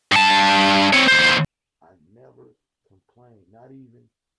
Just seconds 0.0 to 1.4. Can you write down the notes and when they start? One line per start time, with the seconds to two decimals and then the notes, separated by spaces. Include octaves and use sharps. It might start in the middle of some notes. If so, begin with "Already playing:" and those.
0.12 G2 A5
0.93 C4 C#5
1.08 D#2 C5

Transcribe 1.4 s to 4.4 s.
I never complain. Not even